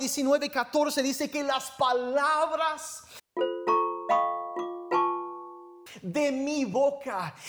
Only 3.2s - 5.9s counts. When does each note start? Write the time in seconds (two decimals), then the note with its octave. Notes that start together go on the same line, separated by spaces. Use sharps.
3.37 F4 A4 C5
3.67 F4 A4 A#5 C#6
4.09 D#5 F5 G5 B5 C#6 D#6
4.56 F4 D6
4.91 F4 B4 G#5 A5 C#6 D6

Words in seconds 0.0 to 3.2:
19, 14 dice que las palabras